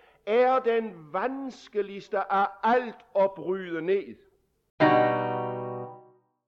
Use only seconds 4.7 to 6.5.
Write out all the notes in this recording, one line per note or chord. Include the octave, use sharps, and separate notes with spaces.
B2 G3 D#4 F#4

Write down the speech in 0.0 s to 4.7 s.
er den vanskeligste af alt at bryde ned.